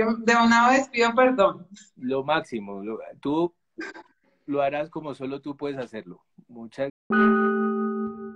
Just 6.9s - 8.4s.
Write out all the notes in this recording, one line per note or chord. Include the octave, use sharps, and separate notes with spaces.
A3 G4 D#6 F#6